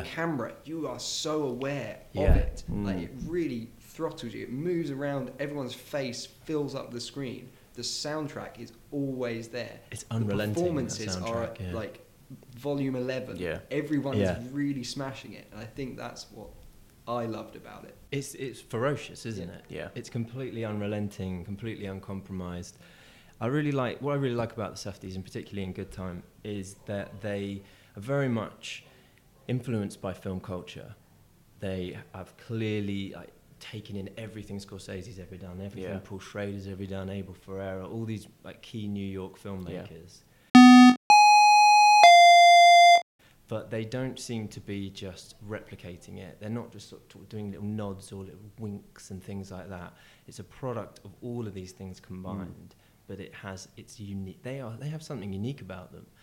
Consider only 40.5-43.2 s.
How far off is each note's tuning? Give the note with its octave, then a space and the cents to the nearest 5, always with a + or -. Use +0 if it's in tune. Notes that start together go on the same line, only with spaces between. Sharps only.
B3 +20
G#5 +10
F5 -10